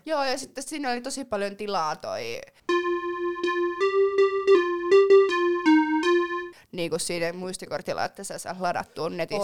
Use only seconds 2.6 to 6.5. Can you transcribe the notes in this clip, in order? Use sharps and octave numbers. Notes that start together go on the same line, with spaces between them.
F4
F4
G4
G4
G4
F4
G4
G4
F4
D#4
F4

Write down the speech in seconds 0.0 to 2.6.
Joo, ja sitten siinä oli tosi paljon tilaa toi